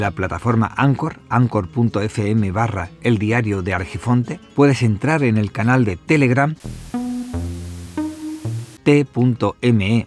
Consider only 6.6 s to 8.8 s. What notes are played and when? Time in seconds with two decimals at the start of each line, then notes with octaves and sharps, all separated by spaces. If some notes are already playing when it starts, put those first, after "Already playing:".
6.64 E1
6.94 B3
7.34 F2
7.97 D#4
8.45 A#2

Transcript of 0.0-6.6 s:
la plataforma Anchor, anchor.fm barra el diario de Argifonte. Puedes entrar en el canal de Telegram